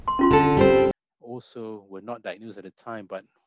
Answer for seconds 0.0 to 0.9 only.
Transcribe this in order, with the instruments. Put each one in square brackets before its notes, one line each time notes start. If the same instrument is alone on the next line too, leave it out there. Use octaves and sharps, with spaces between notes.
[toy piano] C6
C#4 F4 C6
[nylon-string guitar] D3 A4
G3 C4 C5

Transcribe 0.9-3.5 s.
also were not diagnosed at the time, but